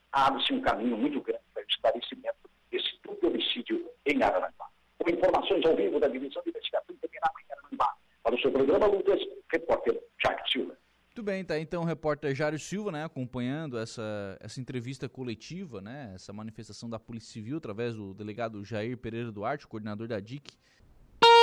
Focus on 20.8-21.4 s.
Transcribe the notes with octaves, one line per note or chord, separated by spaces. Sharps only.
A#4